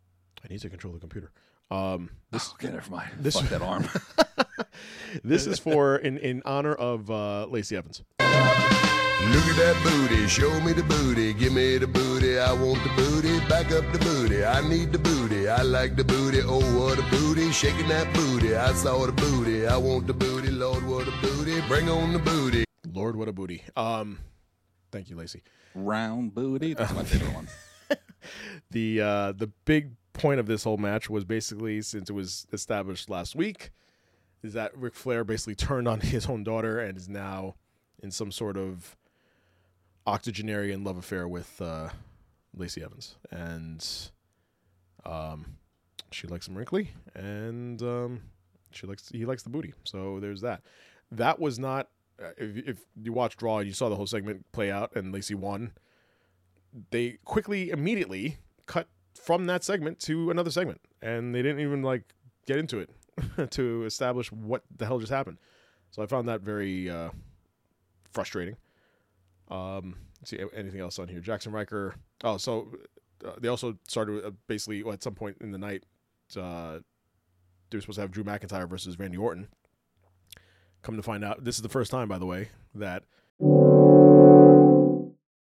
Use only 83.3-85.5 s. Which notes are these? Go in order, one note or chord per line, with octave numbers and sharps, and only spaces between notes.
D3 F#3 B3 C4